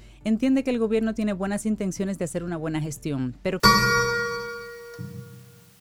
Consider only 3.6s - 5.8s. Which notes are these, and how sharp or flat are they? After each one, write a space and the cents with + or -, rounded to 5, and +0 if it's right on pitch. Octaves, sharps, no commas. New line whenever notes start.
A#4 +25 C#6 +45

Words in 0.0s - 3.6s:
entiende que el gobierno tiene buenas intenciones de hacer una buena gestión, pero